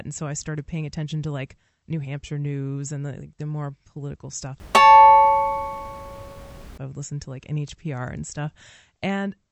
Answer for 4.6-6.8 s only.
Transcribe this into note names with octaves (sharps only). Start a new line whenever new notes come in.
C#5 A5